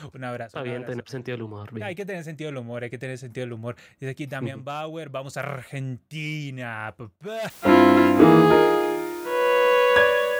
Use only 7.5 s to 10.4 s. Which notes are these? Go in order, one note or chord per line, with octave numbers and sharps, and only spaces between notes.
G2 C4 E4 F4
D#3 E3 A#3 G#4
D#4 F4 A#4
B4 C#5
D5 G#6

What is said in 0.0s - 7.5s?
Un abrazo. Está bien tener sentido del humor. Hay que tener sentido del humor, hay que tener sentido del humor. Dice aquí Damián Bauer, vamos a Argentina.